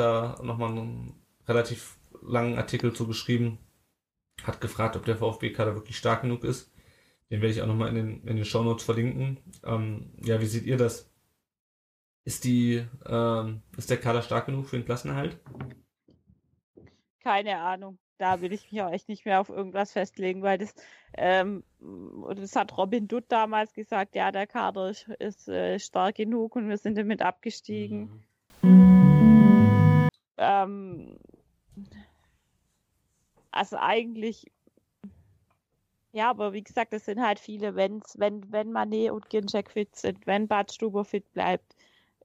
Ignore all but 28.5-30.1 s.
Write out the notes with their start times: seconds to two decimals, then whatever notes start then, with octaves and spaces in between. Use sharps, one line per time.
28.63 F#3 B3
28.83 D2
29.02 D3
29.21 A3
29.41 G3
29.60 G#2
29.79 D#3